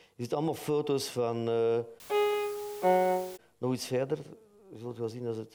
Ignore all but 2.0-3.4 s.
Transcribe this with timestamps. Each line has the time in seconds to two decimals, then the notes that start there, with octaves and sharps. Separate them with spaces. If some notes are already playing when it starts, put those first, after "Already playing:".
2.11 G#4
2.83 F#3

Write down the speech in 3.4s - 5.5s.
nog iets verder. Je zult wel zien als het...